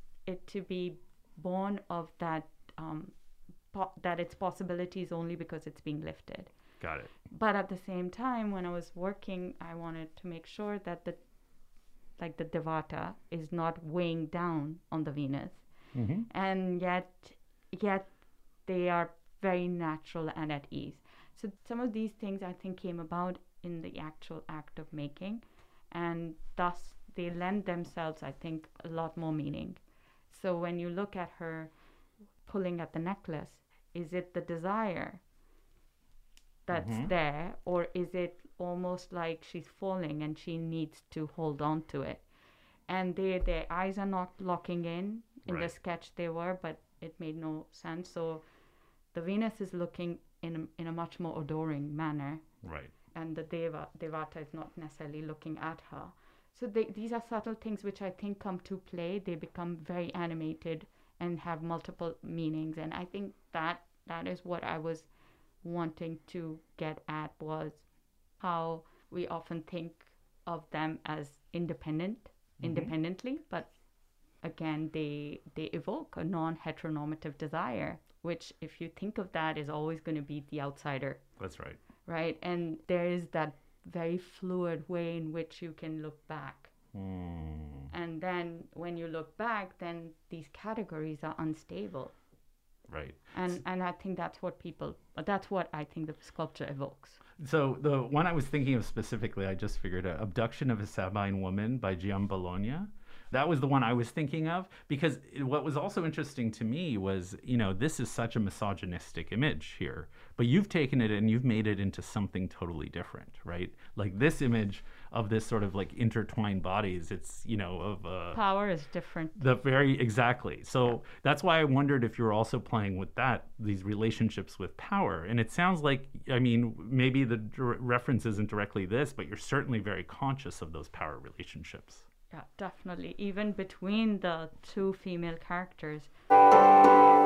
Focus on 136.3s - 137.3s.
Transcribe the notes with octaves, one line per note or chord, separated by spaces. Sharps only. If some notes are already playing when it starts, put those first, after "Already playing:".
Already playing: D3 G4 B4
G3 A4 C5
D3 G4 B4